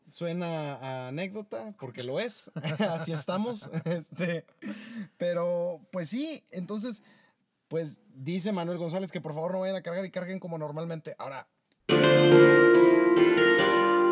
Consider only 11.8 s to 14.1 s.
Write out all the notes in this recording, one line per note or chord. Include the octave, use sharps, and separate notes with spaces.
D3 F3 A3 D5
C5
C5
F3 A#3 E4 A#4
F3 A#3 E4
G3 D4 F4 A4
A#4
G3 D4 F4 D5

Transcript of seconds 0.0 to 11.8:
Suena a anécdota, porque lo es, así estamos, este, pero pues sí, entonces, pues dice Manuel González que por favor no vayan a cargar y carguen como normalmente. Ahora,